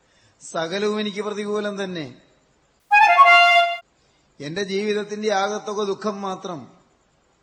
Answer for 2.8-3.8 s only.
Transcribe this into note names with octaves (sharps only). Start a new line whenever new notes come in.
G#5
A5
F5
C#6
F5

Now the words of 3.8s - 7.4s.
എന്റെ ജീവിതത്തിന്റെ ആകത്തൊക്കെ ദുഃഖം മാത്രം.